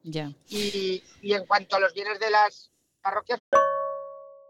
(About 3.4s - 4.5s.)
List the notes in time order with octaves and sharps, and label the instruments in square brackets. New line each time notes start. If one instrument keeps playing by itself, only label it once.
[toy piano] C#5 D#5 C#6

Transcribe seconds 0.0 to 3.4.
Yeah. Y, y, en cuanto a los bienes de las parroquias,